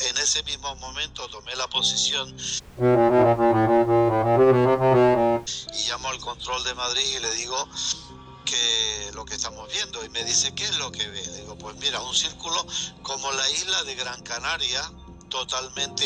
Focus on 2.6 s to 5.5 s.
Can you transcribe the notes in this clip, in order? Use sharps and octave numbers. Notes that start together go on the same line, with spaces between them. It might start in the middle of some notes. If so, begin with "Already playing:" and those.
B2
A#2
B2
A2
A#2
A#2
A2
A#2
A#2
A2
A#2
C3
B2
C3
C3
B2
A#2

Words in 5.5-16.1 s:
y llamo al control de Madrid y le digo, que lo que estamos viendo y me dice qué es lo que ve. Digo, pues mira, un círculo como la isla de Gran Canaria, totalmente